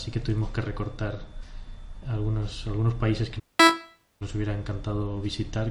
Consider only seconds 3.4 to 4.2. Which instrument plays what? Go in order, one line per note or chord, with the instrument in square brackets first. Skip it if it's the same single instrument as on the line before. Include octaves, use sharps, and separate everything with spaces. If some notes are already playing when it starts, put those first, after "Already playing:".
[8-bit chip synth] E4 E5